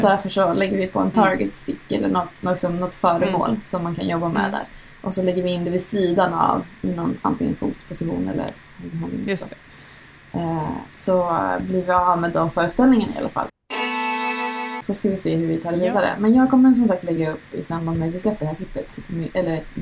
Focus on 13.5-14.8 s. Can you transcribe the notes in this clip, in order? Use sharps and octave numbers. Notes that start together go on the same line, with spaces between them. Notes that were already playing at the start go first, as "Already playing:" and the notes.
A3 B3